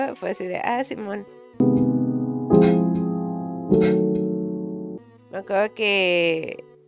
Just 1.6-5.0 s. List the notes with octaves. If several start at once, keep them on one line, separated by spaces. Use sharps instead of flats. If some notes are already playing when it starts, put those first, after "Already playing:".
Already playing: C3 D#3 G#3 B3
F3 G#3 C4 E4 G#4
D#3 F#3 A3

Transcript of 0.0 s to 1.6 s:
Fue así de, ah, Simón.